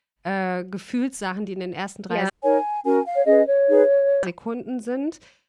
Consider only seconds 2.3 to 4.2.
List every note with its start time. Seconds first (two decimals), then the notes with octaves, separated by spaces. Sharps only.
2.43 D#4 A#4 C#5 G#5
2.84 C#4 F#4 A#4 G#5
3.06 F5
3.16 C#5
3.26 C#4 G#4 B4 D#5
3.46 C#5
3.67 D#4 G#4 B4